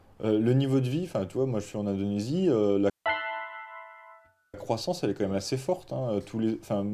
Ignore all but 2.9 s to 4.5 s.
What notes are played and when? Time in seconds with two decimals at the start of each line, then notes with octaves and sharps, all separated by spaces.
3.06 E5 A5 B5 C6 F#6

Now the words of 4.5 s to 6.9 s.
croissance elle est quand même assez forte. Hein, tous les,